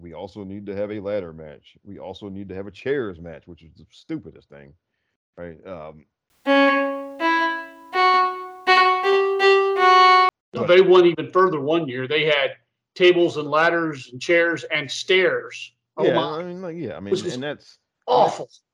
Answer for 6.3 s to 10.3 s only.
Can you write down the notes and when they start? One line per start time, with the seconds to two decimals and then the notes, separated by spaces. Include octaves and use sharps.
6.46 C#4
7.20 E4
7.93 F#4
8.67 F#4
9.03 G4
9.40 G4
9.77 F#4